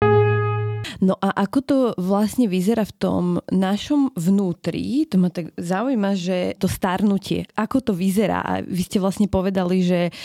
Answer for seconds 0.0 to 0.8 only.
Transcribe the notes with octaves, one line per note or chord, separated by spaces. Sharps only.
A2 G#4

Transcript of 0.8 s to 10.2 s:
No a ako to vlastne vyzerá v tom našom vnútri, to ma tak zaujíma, že to starnutie, ako to vyzerá? A vy ste vlastne povedali, že